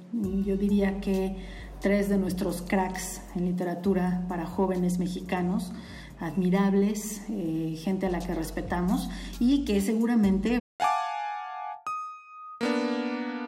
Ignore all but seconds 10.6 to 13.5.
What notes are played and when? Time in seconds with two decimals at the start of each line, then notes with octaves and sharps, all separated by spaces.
10.80 F5 F#5 G#5 A5 D6
11.87 D#6
12.61 A#3 B3 D4